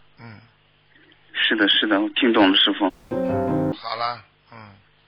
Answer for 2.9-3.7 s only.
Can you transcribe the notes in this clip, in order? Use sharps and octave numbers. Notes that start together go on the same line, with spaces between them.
F#3 C4
G2
D#3 C4